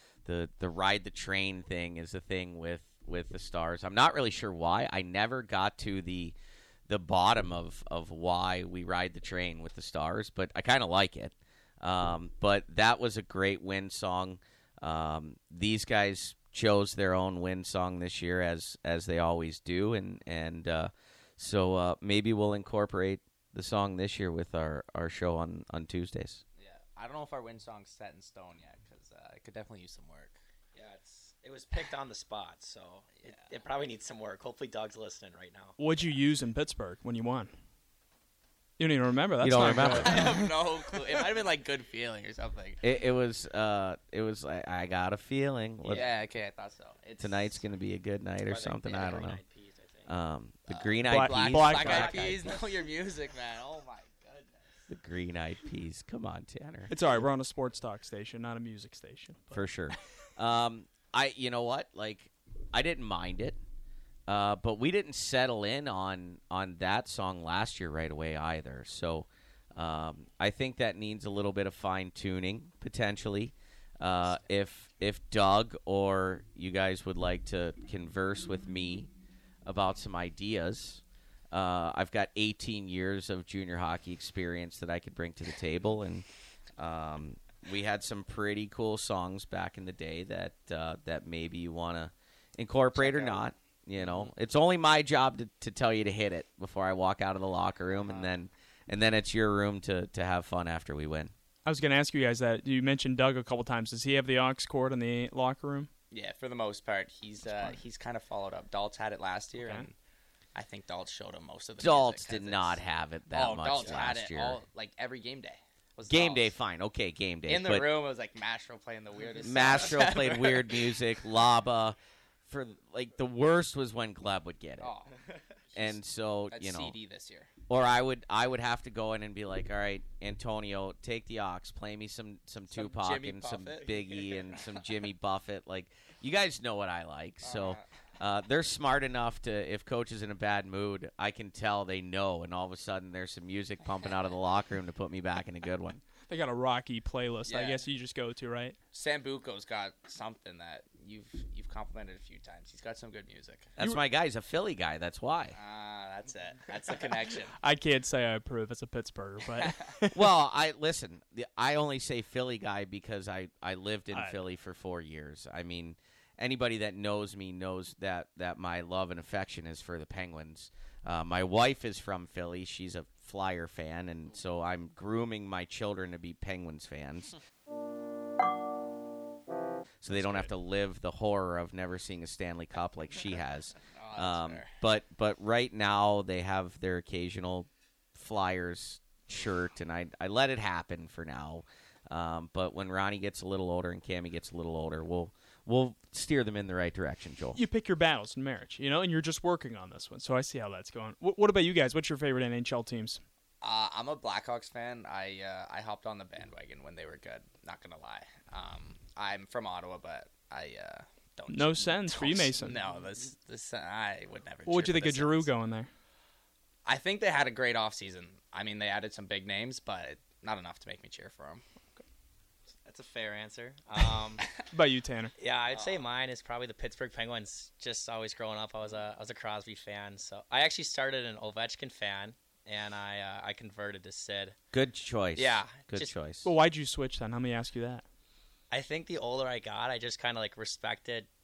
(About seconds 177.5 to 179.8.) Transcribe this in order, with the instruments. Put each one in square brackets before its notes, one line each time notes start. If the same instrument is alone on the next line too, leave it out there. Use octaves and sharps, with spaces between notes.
[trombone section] A#2 D4
[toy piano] F#5 D6
[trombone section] C3 E3 F3